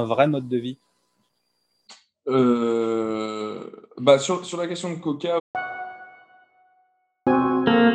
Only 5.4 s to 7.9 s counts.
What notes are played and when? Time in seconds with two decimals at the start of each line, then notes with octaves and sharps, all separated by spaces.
5.55 F#5
7.27 C4 F#4 G#5
7.67 A#3 A4